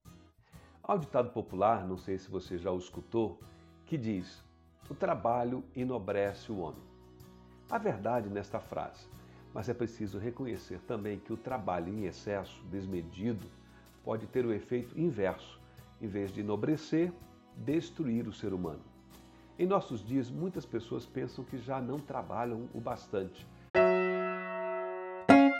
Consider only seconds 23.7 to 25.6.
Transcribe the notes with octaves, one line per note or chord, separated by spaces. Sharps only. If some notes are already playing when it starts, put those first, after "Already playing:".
F#3 E5
C#4 F5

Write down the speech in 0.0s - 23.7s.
Há um ditado popular, não sei se você já o escutou, que diz: O trabalho enobrece o homem. Há verdade nesta frase, mas é preciso reconhecer também que o trabalho em excesso, desmedido, pode ter o efeito inverso. Em vez de enobrecer, destruir o ser humano. Em nossos dias, muitas pessoas pensam que já não trabalham o bastante.